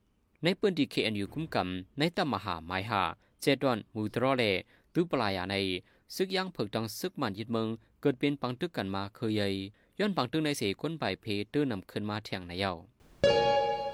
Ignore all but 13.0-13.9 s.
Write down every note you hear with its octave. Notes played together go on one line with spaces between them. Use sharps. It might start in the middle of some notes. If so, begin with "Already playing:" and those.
A#4 C#5 G#5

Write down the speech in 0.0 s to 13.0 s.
ในปืนที่ KNU คุ้มกำในตำมหาไมหา เจดอนมูตรอเลตุปลายาในซึกย่างเพิกดังซึกมันยึดเมืองเกิดเป็นปังตึกกันมาเคยใหญ่ย้อนปังตึกในเสก้นไปเพตื้อนำขึ้นมาเทียงในเยา